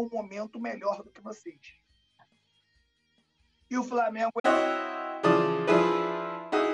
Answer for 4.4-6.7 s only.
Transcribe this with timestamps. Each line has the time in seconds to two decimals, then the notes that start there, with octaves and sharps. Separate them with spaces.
4.44 C4 E4 F#4 C#5 D#5 F#5
5.23 C#3 E3 F3 D5 A5 D#6
5.67 F3 D4 E4 G#4 B4
6.52 D#4 E4 F#4 G#4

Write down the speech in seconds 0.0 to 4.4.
um momento melhor do que vocês. E o Flamengo